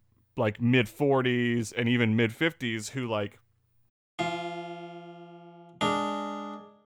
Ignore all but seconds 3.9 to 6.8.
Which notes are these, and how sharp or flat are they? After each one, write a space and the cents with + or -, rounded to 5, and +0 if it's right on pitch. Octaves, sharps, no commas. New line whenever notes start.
F3 -40 F4 +0
G#3 +0 D4 +0 A#4 -10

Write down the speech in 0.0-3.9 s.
like mid 40s, and even mid 50s who like